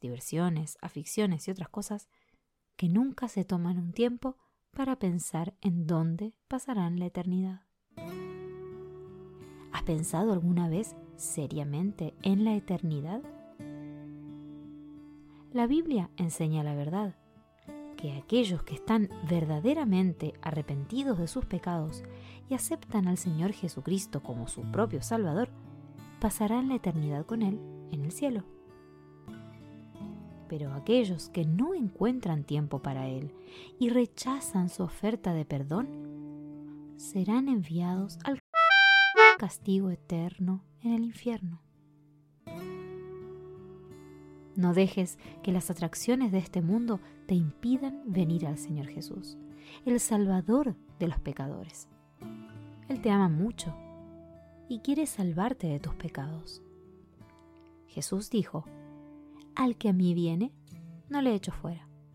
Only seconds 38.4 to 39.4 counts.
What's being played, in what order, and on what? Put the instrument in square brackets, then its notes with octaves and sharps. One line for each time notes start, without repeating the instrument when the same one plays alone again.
[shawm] E5
G5
[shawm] F#4 [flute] A4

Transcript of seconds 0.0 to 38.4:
diversiones, aficiones y otras cosas, que nunca se toman un tiempo para pensar en dónde pasarán la eternidad. ¿Has pensado alguna vez seriamente en la eternidad? La Biblia enseña la verdad, que aquellos que están verdaderamente arrepentidos de sus pecados y aceptan al Señor Jesucristo como su propio Salvador, pasarán la eternidad con Él en el cielo. Pero aquellos que no encuentran tiempo para Él y rechazan su oferta de perdón, serán enviados al